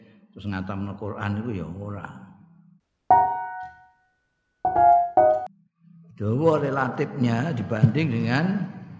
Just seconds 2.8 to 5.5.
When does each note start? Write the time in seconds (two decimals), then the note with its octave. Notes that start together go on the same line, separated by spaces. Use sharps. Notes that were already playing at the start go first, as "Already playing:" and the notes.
3.10 F#5 A#5
4.65 F#5
4.76 F5 G#5
5.17 D#5 F#5